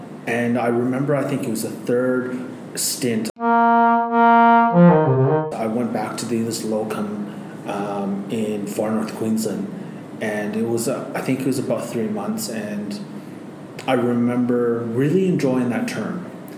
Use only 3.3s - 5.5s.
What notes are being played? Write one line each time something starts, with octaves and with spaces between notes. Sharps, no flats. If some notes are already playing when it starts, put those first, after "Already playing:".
A#3
A#3
F3
D#3
C3
C3
D#3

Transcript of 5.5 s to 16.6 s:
I went back to do this locum um, in far north Queensland, and it was uh, I think it was about three months, and I remember really enjoying that term,